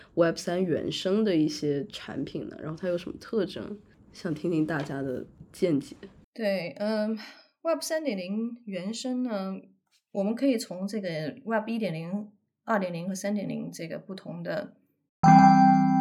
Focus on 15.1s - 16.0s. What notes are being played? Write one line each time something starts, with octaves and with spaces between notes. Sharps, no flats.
E3 G3 C4 G5
G5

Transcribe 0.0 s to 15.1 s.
Web 三原生的一些产品呢？然后它有什么特征？想听听大家的见解。对，嗯，Web 三点零原生呢，我们可以从这个 Web 一点零、二点零和三点零这个不同的。